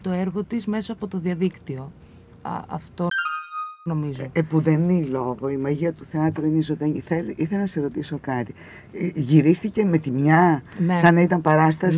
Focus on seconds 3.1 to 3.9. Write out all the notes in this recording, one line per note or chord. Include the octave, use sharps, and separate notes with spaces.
G6
F6
D#6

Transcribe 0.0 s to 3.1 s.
το έργο της μέσα από το διαδίκτυο. αυτό